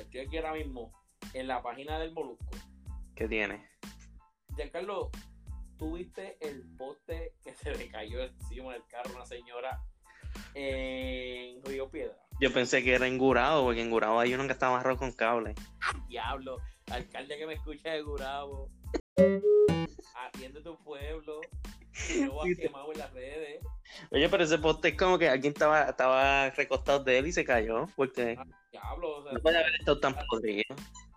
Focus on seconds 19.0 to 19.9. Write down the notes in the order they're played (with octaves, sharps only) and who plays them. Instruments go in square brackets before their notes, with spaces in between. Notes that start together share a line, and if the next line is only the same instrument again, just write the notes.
[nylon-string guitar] G3 [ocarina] C#5
[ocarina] G#4
[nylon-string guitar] E3